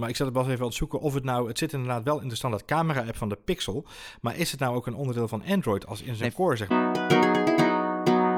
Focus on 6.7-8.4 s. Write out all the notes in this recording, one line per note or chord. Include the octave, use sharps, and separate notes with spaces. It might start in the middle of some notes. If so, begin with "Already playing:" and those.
Already playing: F#3 B3 D#4 E5
B4
F#3 B3 D#4 A#4
G#4
G#4
E4
F#3 B3 D#4 F#4
F#3 B3 D#4